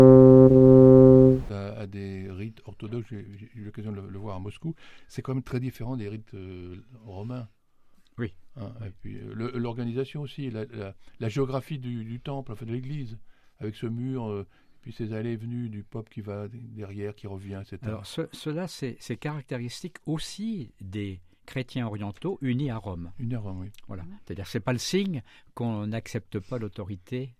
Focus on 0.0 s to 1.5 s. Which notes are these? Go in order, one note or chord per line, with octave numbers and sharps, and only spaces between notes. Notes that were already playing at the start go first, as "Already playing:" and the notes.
Already playing: C3
C3